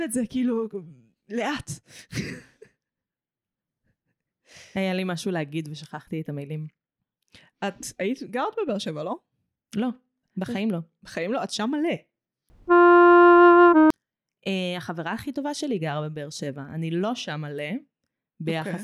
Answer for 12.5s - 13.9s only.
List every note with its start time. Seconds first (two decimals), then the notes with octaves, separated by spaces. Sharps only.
12.70 F4
13.74 D#4